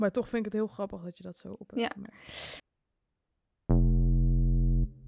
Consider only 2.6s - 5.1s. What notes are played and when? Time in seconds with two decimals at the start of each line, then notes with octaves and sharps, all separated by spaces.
3.70 F1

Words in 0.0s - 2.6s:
Maar toch vind ik het heel grappig dat je dat zo op hebt Ja. gemerkt.